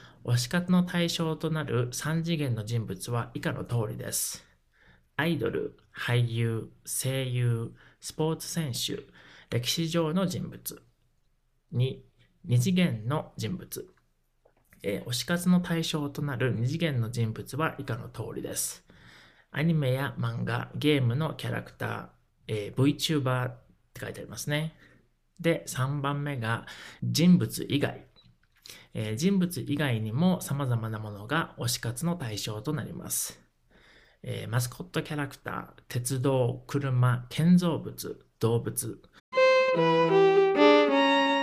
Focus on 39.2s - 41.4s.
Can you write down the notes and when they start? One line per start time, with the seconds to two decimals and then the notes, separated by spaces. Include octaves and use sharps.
39.35 C5
39.74 E3 B4
40.12 G4
40.56 D4 G#4
40.91 C#4 A#5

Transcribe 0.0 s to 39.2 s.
推し活の対象となる3次元の人物は以下の通りです。アイドル、俳優、声優、スポーツ選手、歴史上の人物。2、2次元の人物。えー、推し活の対象となる二次元の人物は以下の通りです。アニメや漫画、ゲームのキャラクター、えー、VTuber っ て書いてありますね。で、3番目が 人物以外。えー、人物以外にも様々なものが推し活の対象となります。えー、マスコットキャラクター、鉄道、車、建造物、動物